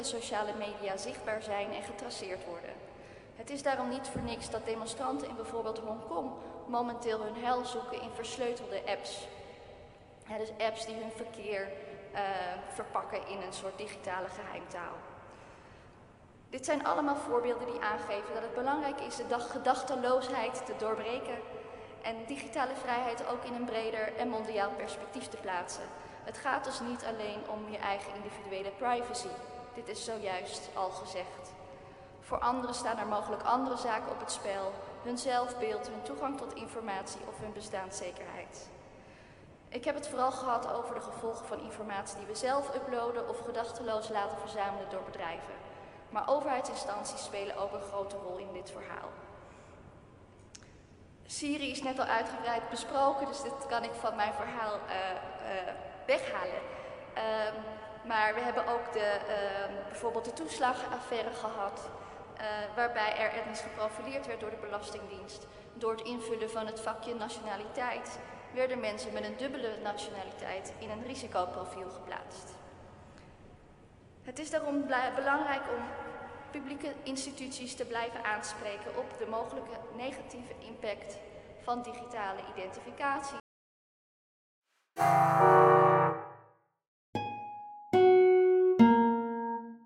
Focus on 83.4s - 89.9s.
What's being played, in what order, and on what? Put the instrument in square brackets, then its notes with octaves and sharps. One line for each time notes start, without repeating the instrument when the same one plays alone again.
[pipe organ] A2 C#3 E3 [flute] F5 [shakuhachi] G5
[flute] F#4 [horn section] A#4 D5 A#5
[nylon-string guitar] G#5
F#4
A#3